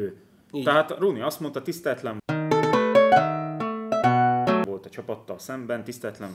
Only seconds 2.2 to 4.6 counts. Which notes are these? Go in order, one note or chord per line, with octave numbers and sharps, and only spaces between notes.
D#3
A4
A4
A3 B4
C#5
F#5
D#3 E5
A3
E5
B2 F#5
F#3 A3